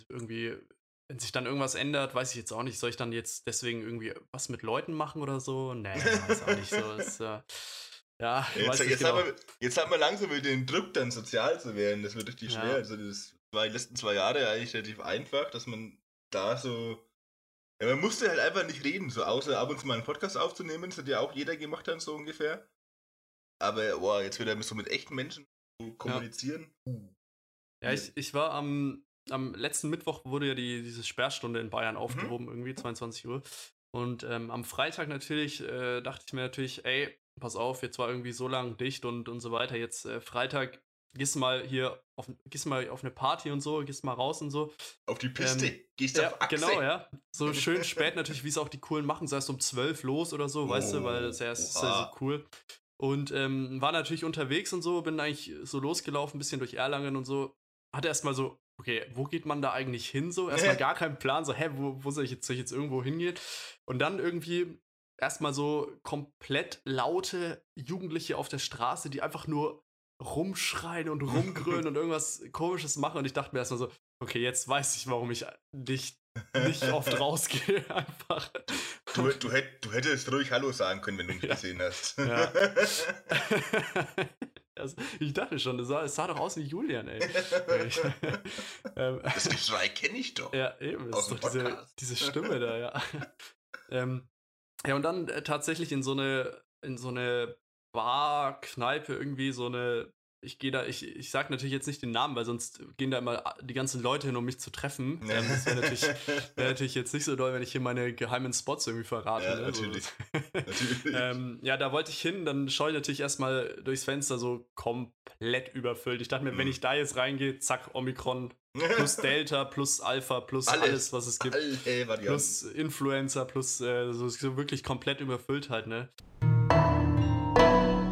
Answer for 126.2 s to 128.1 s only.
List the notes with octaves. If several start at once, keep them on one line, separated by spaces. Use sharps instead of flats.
A#2 D#3
E2 A#2 D#3 D4 E4
A2 C4 A#5
E1 F#3 B3 E4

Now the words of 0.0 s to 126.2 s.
irgendwie, wenn sich dann irgendwas ändert, weiß ich jetzt auch nicht, soll ich dann jetzt deswegen irgendwie was mit Leuten machen oder so? Nee, weiß auch nicht so. Das, äh, ja, jetzt, jetzt, genau. haben wir, jetzt haben wir langsam wieder den Druck, dann sozial zu werden. Das wird richtig schwer. Ja. Also das war die letzten zwei Jahre eigentlich relativ einfach, dass man da so. Ja, man musste halt einfach nicht reden, so außer ab und zu mal einen Podcast aufzunehmen, das hat ja auch jeder gemacht dann so ungefähr. Aber boah, jetzt wieder so mit echten Menschen kommunizieren. Ja, ja ich, ich war am, am letzten Mittwoch wurde ja die, diese Sperrstunde in Bayern mhm. aufgehoben, mhm. irgendwie 22 Uhr. Und ähm, am Freitag natürlich äh, dachte ich mir natürlich, ey, pass auf, jetzt war irgendwie so lang dicht und, und so weiter. Jetzt äh, Freitag gehst du mal hier auf, gehst mal auf eine Party und so, gehst mal raus und so. Auf die Piste, ähm, gehst ja, auf Achse. Genau, ja. So schön spät natürlich, wie es auch die coolen machen, sei es um 12 los oder so, oh, weißt du, weil das ja, ist ja so cool. Und ähm, war natürlich unterwegs und so, bin eigentlich so losgelaufen, ein bisschen durch Erlangen und so. Hatte erstmal so, okay, wo geht man da eigentlich hin? So, erstmal gar keinen Plan, so, hä, wo, wo soll ich jetzt, soll ich jetzt irgendwo hingehen? Und dann irgendwie erstmal so komplett laute Jugendliche auf der Straße, die einfach nur rumschreien und rumgrölen und irgendwas komisches machen. Und ich dachte mir erstmal so, okay, jetzt weiß ich, warum ich nicht, nicht oft rausgehe. Einfach. Du, du, hätt, du hättest ruhig Hallo sagen können, wenn du mich ja. gesehen hast. Ja. also, ich dachte schon, es sah, sah, doch aus wie Julian, ey. Ähm, das Geschrei kenne ich doch. Ja, eben. Das ist doch diese, diese, Stimme da, ja. ähm, ja, und dann äh, tatsächlich in so eine, in so eine Bar, Kneipe irgendwie, so eine ich gehe da, ich, ich sage natürlich jetzt nicht den Namen, weil sonst gehen da immer die ganzen Leute hin, um mich zu treffen. Ähm, das wäre natürlich, wär natürlich jetzt nicht so doll, wenn ich hier meine geheimen Spots irgendwie verrate. Ja, ne? natürlich. natürlich. ähm, ja, da wollte ich hin, dann schaue ich natürlich erstmal durchs Fenster so komplett überfüllt. Ich dachte mir, mhm. wenn ich da jetzt reingehe, zack, Omikron, plus Delta, plus Alpha, plus alles, alles was es gibt. plus Influencer, plus äh, so, so, wirklich komplett überfüllt halt, ne?